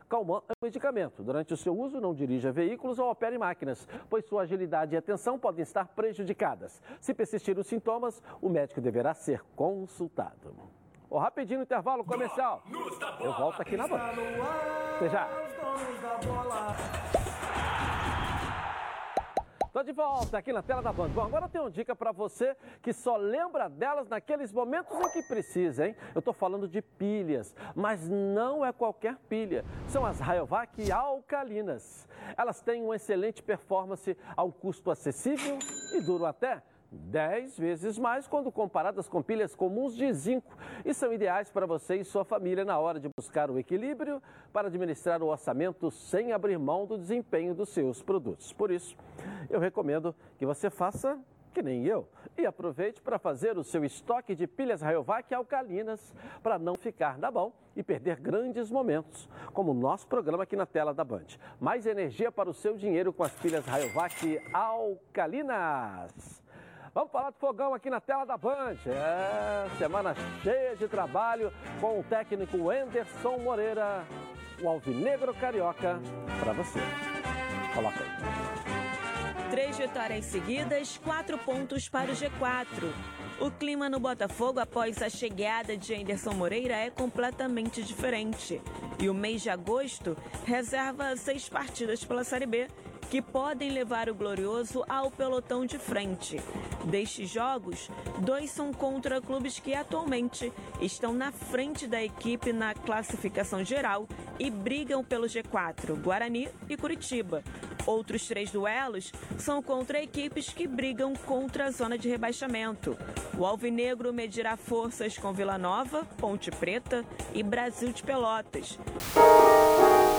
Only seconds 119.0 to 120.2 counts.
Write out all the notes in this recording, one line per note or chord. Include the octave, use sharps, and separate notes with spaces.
A3 D#4 G#4 A#4
G4 D#5
F#4 G#4 G5
G5